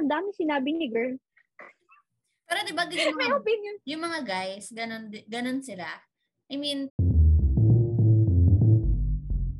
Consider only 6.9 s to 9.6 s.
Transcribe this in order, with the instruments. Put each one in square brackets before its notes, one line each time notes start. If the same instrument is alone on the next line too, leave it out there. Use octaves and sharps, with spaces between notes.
[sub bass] F2
D#2
C2
A2
A#2
A2
F2
G2
A2
G1
F1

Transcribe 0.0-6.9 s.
ang dami sinabi ni girl. Pero di ba yung mga, yung mga guys, ganun, ganun sila. I mean,